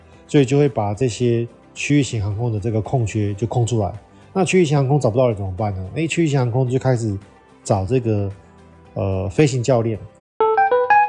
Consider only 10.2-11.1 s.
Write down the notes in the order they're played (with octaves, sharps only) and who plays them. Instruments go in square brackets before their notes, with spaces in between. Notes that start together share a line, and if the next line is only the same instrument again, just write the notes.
[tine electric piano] A4
G5
B4
G#5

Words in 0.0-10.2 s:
所以就会把这些区域型航空的这个空缺就空出来。那区域型航空找不到人怎么办呢？诶，区域型航空就开始找这个呃飞行教练。